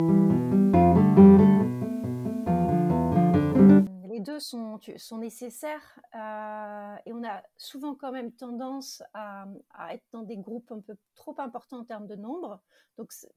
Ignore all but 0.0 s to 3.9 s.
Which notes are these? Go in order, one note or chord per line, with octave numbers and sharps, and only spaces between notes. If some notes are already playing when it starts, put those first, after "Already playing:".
Already playing: E3 E4
G3
B2
G3
F2 F3 F4
D3 G3 A3 A4
F2 G3 G4
D3 G3 A3 A4
B2
A3
B2
A3
E2 F3 F4
D3 F3
E2
D3 F3
F2 D3 D4
D3 G3 C4
D4